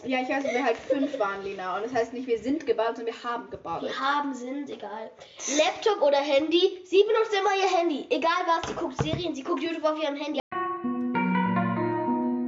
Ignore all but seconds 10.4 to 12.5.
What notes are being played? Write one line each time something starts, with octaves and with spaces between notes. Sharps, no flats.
F4 F#4
B3
F#3 A#4
B4
A#2
F4
D#4 F4
B3